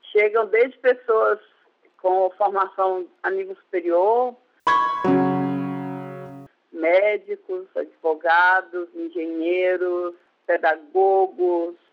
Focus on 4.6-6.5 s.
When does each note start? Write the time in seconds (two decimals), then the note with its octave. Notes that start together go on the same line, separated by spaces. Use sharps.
4.67 B5 C#6 G#6
5.04 C#3 F#3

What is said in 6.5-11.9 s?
médicos, advogados, engenheiros, pedagogos,